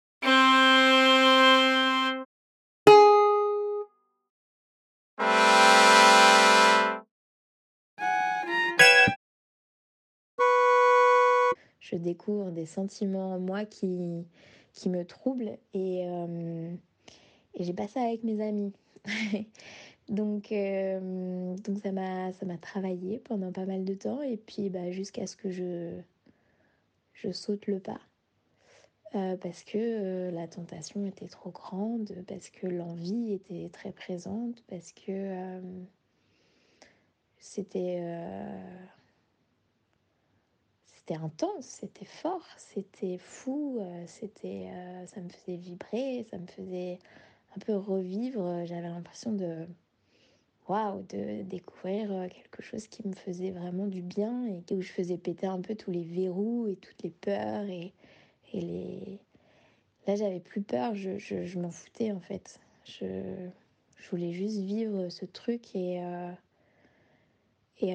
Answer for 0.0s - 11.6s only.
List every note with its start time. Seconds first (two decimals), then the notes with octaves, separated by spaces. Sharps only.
0.24 C4 C5
2.87 G#4
5.20 G3 A3 C4 B4
8.00 F#5 G#5
8.46 F4 A#5
8.79 B4 C#5 F5 G5 G#6 E7
10.39 B4 C#6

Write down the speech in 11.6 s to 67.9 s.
je découvre des sentiments en moi qui, qui me troublent, et, euh, j'ai pas ça avec mes amis. donc, euh, donc ça m'a travaillé pendant pas mal de temps, et puis bah, jusqu'à ce que je, je saute le pas. Euh, parce que euh, la tentation était trop grande, parce que l'envie était très présente, parce que euh, c'était intense, c'était fort, c'était fou, c'était ça me faisait vibrer, ça me faisait un peu revivre. J'avais l'impression de waouh, de découvrir quelque chose qui me faisait vraiment du bien et où je faisais péter un peu tous les verrous et toutes les peurs et et les... Là, j'avais plus peur, je, je, m'en foutais en fait. Je, je, voulais juste vivre ce truc et, euh, et,